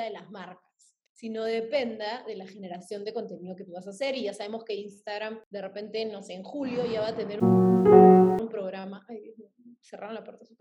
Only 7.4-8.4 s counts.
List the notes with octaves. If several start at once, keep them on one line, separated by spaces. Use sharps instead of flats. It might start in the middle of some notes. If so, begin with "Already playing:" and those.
Already playing: A#2 F#3
G#4
F#3 F#4